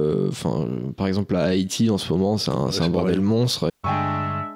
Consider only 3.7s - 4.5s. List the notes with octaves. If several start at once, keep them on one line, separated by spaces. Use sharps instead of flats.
G2 D3 G#3 D4 E5 G5 G#5 C#6